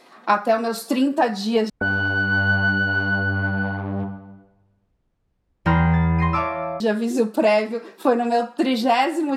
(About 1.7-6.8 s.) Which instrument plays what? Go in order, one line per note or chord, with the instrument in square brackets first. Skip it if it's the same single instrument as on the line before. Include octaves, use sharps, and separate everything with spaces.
[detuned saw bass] G2 [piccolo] F#6
[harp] E2 B3 G5 A#5 C6 F6
A6
C6 A#6 C7 D#7
C#5 E5 F5 A5 D6 E6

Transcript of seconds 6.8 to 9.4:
de aviso prévio. Foi no meu trigésimo